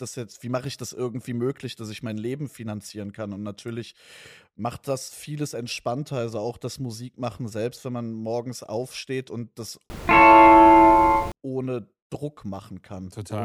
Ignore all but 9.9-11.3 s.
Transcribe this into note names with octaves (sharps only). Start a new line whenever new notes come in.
E4 F4 A4 C#5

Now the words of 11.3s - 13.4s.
ohne Druck machen kann. Total.